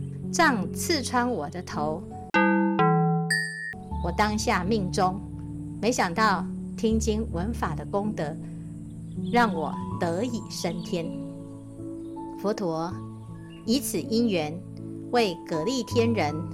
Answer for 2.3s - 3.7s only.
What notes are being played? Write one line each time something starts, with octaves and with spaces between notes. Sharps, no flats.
G3 E4
E3
A6 A#6